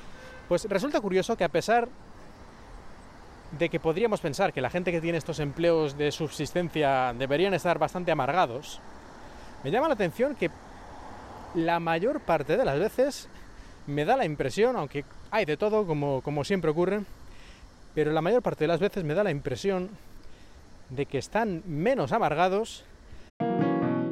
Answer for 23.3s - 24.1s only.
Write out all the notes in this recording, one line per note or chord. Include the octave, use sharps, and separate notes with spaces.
E3 A#3
F#3
E3 C#4
B2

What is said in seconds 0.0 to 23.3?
pues resulta curioso que a pesar de que podríamos pensar que la gente que tiene estos empleos de subsistencia deberían estar bastante amargados, me llama la atención que la mayor parte de las veces me da la impresión, aunque hay de todo, como, como siempre ocurre, pero la mayor parte de las veces me da la impresión de que están menos amargados